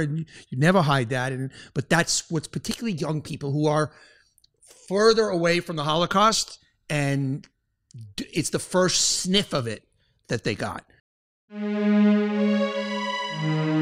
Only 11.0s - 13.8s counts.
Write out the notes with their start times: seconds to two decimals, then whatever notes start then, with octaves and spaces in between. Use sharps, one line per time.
11.48 G#3
12.28 C#5
12.66 B5
13.28 D#3